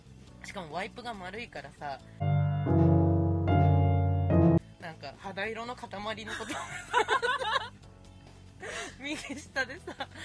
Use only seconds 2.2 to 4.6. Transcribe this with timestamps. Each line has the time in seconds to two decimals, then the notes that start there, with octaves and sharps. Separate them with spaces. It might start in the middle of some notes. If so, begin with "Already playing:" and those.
Already playing: G2 D3 F5
2.66 F#2 C#3 E3
3.47 F#2 D3 F5
4.30 F2 C#3 E3 D#5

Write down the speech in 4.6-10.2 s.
なんか肌色の塊のこと右下でさ